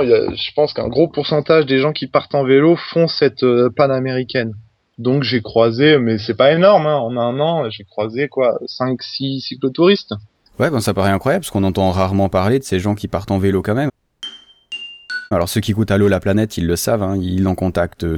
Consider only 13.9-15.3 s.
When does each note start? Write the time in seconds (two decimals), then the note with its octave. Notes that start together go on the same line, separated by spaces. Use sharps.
14.23 G7
14.72 F7
15.10 F#6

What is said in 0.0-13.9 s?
je pense qu'un gros pourcentage des gens qui partent en vélo font cette euh, panaméricaine. Donc j'ai croisé, mais c'est pas énorme, hein, en un an, j'ai croisé quoi, 5-6 cyclotouristes. Ouais, ben ça paraît incroyable parce qu'on entend rarement parler de ces gens qui partent en vélo quand même.